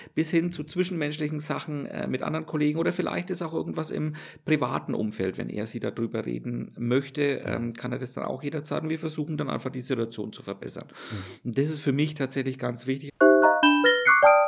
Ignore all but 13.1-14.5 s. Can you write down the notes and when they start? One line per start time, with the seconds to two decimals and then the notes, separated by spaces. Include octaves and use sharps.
13.21 D#4 G4 C5 E5 C#6 F#6
13.42 D#5 F5 A#5 C#6 F#6
13.63 D4 B5 G6 E7 G7
13.84 B4 F6 A6 A#6 G7
14.05 C#6 D6 E6 F#6 C7 C#7
14.23 D5 G5 A5 D#6 F6 D7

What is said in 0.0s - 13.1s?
bis hin zu zwischenmenschlichen Sachen äh, mit anderen Kollegen oder vielleicht ist auch irgendwas im privaten Umfeld, wenn er sie darüber reden möchte, ähm, kann er das dann auch jederzeit und wir versuchen dann einfach die Situation zu verbessern. Mhm. Und das ist für mich tatsächlich ganz wichtig.